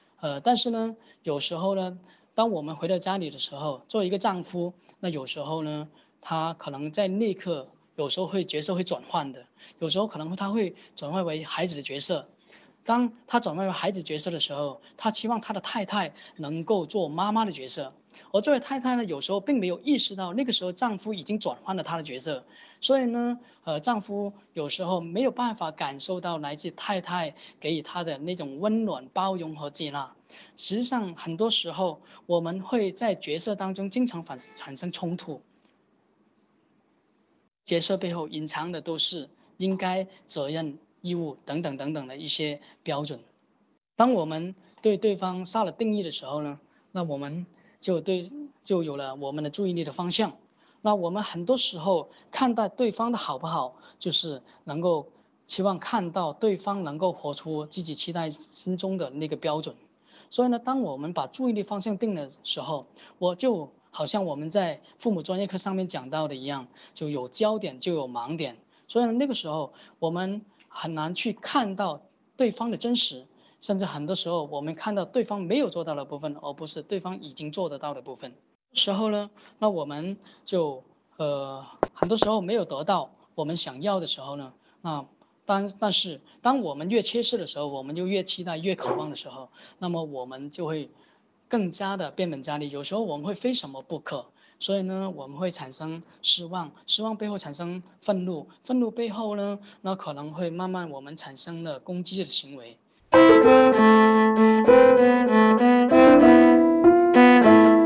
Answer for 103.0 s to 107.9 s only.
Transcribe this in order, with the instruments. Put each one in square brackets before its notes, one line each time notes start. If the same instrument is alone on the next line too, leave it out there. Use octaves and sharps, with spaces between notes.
[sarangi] E4 [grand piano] C5
[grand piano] A4
[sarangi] C4 [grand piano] A4
[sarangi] A3
A3
[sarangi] C4 [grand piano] B4
[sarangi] B3
A3
B3
[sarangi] C4 [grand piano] E4
[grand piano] D4
[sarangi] B3 [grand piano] E4
[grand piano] F4
[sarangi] B3
[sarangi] A3 [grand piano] E4